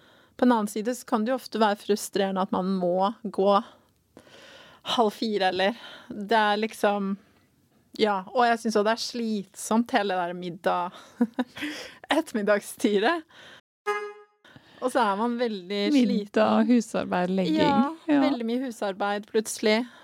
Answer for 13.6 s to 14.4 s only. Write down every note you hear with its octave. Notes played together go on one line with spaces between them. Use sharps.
G#4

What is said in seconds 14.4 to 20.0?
Og så er man veldig sliten. Middag, husarbeid, legging. Ja, veldig mye husarbeid plutselig.